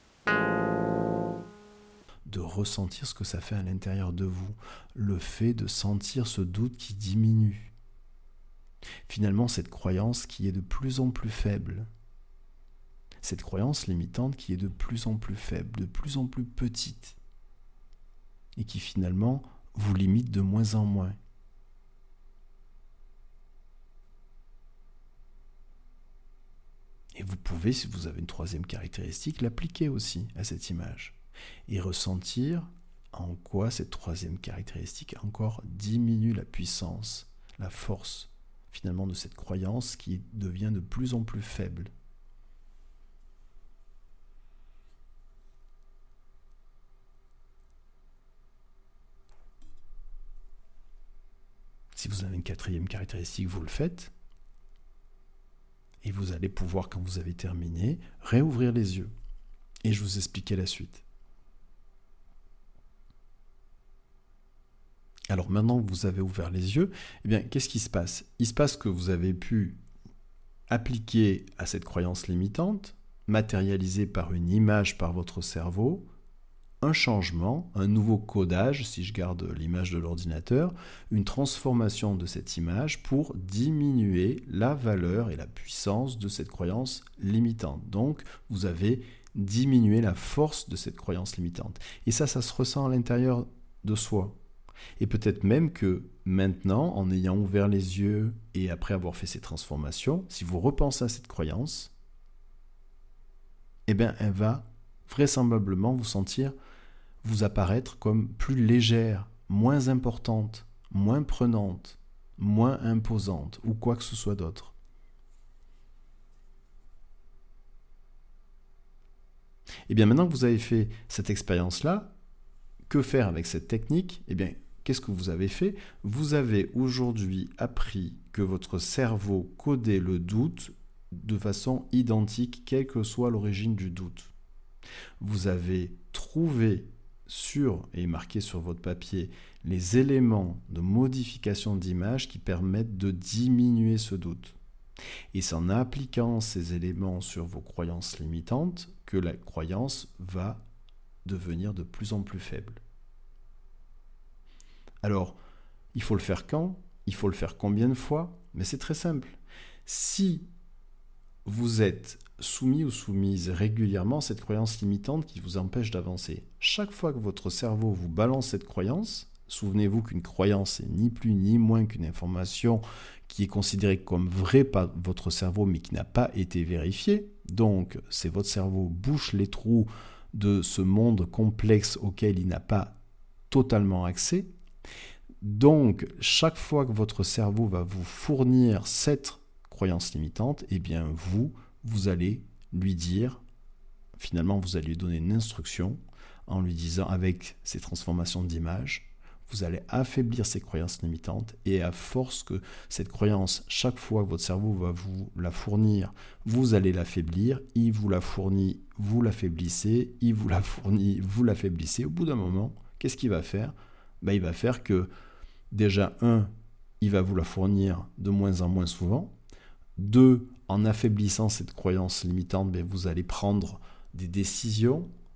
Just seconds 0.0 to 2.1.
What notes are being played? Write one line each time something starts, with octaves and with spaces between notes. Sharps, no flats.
A1 F3 G#3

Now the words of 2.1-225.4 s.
de ressentir ce que ça fait à l'intérieur de vous, le fait de sentir ce doute qui diminue. Finalement, cette croyance qui est de plus en plus faible, cette croyance limitante qui est de plus en plus faible, de plus en plus petite, et qui finalement vous limite de moins en moins. Et vous pouvez, si vous avez une troisième caractéristique, l'appliquer aussi à cette image et ressentir en quoi cette troisième caractéristique encore diminue la puissance, la force finalement de cette croyance qui devient de plus en plus faible. Si vous avez une quatrième caractéristique, vous le faites. Et vous allez pouvoir, quand vous avez terminé, réouvrir les yeux. Et je vous expliquer la suite. Alors maintenant que vous avez ouvert les yeux, eh bien, qu'est-ce qui se passe? Il se passe que vous avez pu appliquer à cette croyance limitante, matérialisée par une image par votre cerveau, un changement, un nouveau codage, si je garde l'image de l'ordinateur, une transformation de cette image pour diminuer la valeur et la puissance de cette croyance limitante. Donc, vous avez diminué la force de cette croyance limitante. Et ça, ça se ressent à l'intérieur de soi. Et peut-être même que maintenant, en ayant ouvert les yeux et après avoir fait ces transformations, si vous repensez à cette croyance, eh bien, elle va vraisemblablement vous sentir vous apparaître comme plus légère, moins importante, moins prenante, moins imposante ou quoi que ce soit d'autre. Et eh bien maintenant que vous avez fait cette expérience-là, que faire avec cette technique? Eh bien, qu'est-ce que vous avez fait? Vous avez aujourd'hui appris que votre cerveau codait le doute de façon identique, quelle que soit l'origine du doute. Vous avez trouvé sur et marqué sur votre papier les éléments de modification d'image qui permettent de diminuer ce doute. Et c'est en appliquant ces éléments sur vos croyances limitantes que la croyance va devenir de plus en plus faible. Alors, il faut le faire quand? Il faut le faire combien de fois? Mais c'est très simple. Si vous êtes soumis ou soumise régulièrement à cette croyance limitante qui vous empêche d'avancer. Chaque fois que votre cerveau vous balance cette croyance, souvenez-vous qu'une croyance est ni plus ni moins qu'une information qui est considérée comme vraie par votre cerveau mais qui n'a pas été vérifiée. Donc, c'est votre cerveau bouche les trous de ce monde complexe auquel il n'a pas totalement accès. Donc, chaque fois que votre cerveau va vous fournir cette croyance limitante, eh bien vous, vous allez lui dire, finalement vous allez lui donner une instruction en lui disant avec ces transformations d'image, vous allez affaiblir ces croyances limitantes et à force que cette croyance, chaque fois que votre cerveau va vous la fournir, vous allez l'affaiblir, il vous la fournit, vous l'affaiblissez, il vous la fournit, vous l'affaiblissez. Au bout d'un moment, qu'est-ce qu'il va faire? Ben, Il va faire que déjà, un, il va vous la fournir de moins en moins souvent. Deux, en affaiblissant cette croyance limitante, ben, vous allez prendre des décisions